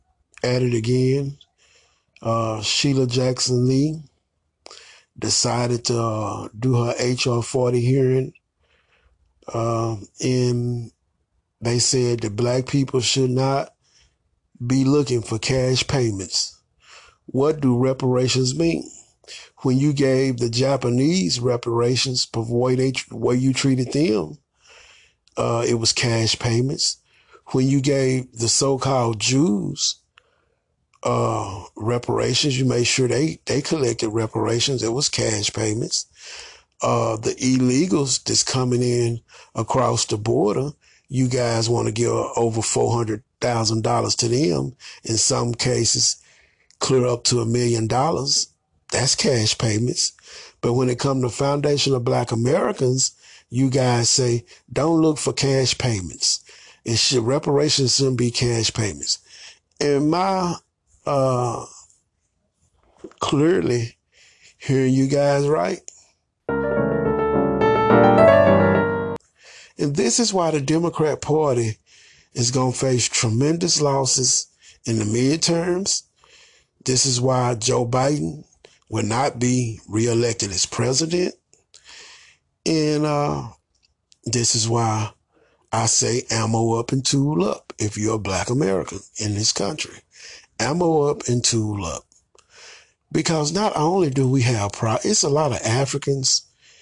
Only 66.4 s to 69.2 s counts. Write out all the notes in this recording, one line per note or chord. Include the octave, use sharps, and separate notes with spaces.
C#2 A#4
D5
A#4
C#3 E3 A3 C#5
A#4
D2 A4
A4
C#3 G3 C#4 F4
A#1 A4
A4
A#2 G3 D4 F4 A#4
G5
G1 E5
C#5
D5
G2 E3 G3 C#5
A#4
G1 A#4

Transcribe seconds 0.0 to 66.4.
at it again. Uh, Sheila Jackson Lee decided to uh, do her HR 40 hearing. Uh, and they said that black people should not be looking for cash payments. What do reparations mean? When you gave the Japanese reparations for the way you treated them, uh, it was cash payments. When you gave the so-called Jews uh, reparations. You made sure they, they collected reparations. It was cash payments. Uh, the illegals that's coming in across the border, you guys want to give over $400,000 to them. In some cases, clear up to a million dollars. That's cash payments. But when it comes to foundation of black Americans, you guys say, don't look for cash payments. It should, reparations shouldn't be cash payments. In my uh, clearly hearing you guys right.